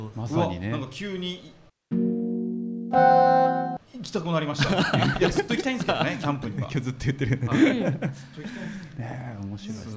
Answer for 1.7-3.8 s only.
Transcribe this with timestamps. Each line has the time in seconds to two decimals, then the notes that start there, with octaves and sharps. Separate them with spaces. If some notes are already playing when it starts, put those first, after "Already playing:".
1.91 F#3 A#3 D#4
2.93 E3 C4 F#5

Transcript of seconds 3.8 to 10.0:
行きたくなりました。いやずっと行きたいんですけどねキャンプには。今日ずっと言ってるねはいねえ面白いす。